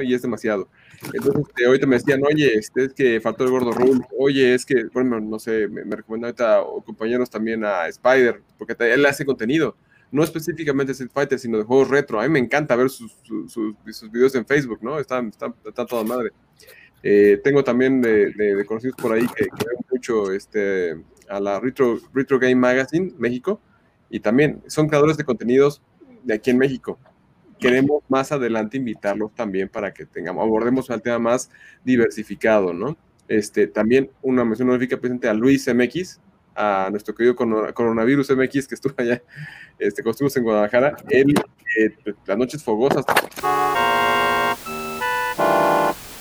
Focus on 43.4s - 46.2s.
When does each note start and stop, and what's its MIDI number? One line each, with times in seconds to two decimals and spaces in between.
43.43 43.73 50
43.43 43.73 66
43.43 43.73 68
43.75 44.52 40
43.75 44.52 46
43.75 44.52 72
43.75 44.52 77
43.75 44.52 82
43.75 44.52 85
44.66 44.99 39
44.66 44.99 88
45.01 45.32 71
45.01 45.32 81
45.01 45.32 83
45.38 45.90 51
45.38 45.90 52
45.38 45.90 55
45.38 45.90 57
45.38 45.90 62
45.38 45.90 65